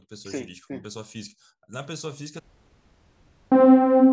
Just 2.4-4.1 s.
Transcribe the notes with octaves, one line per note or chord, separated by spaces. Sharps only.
C4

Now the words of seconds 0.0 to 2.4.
pessoa sim, jurídica sim. como pessoa física. Na pessoa física